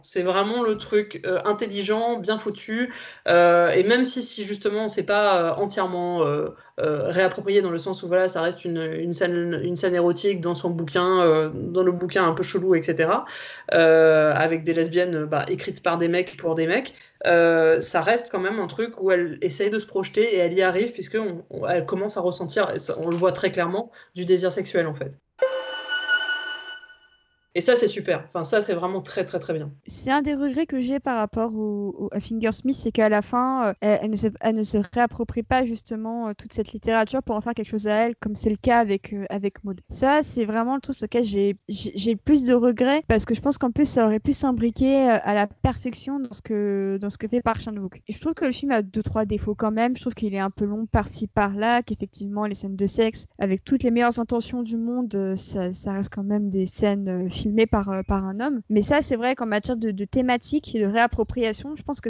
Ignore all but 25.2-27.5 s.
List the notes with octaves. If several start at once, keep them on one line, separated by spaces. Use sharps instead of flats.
C5 F#6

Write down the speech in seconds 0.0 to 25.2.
C'est vraiment le truc euh, intelligent, bien foutu. Euh, et même si, si justement, c'est pas entièrement euh, dans le sens où voilà, ça reste une, scène, une scène érotique dans son bouquin, euh, dans le bouquin un peu chelou, etc. euh, avec des lesbiennes bah, écrites par des mecs pour des mecs. Euh, ça reste quand même un truc où elle essaye de se projeter et elle y arrive puisque elle commence à ressentir, on le voit très clairement, du désir sexuel en fait.